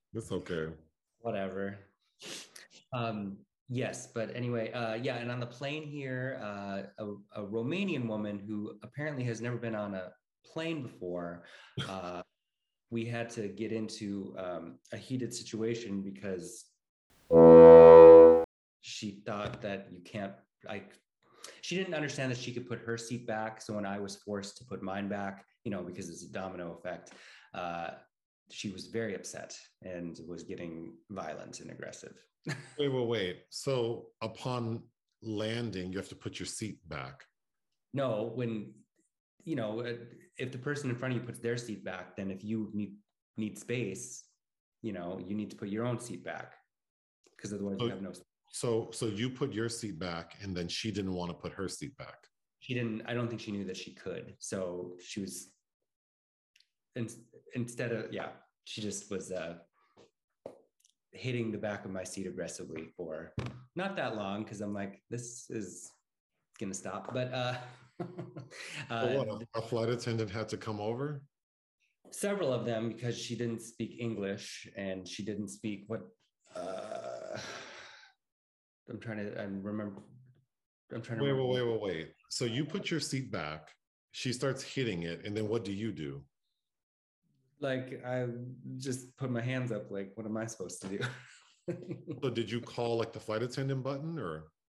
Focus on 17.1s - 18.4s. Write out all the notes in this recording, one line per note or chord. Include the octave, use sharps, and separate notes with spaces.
E2 B4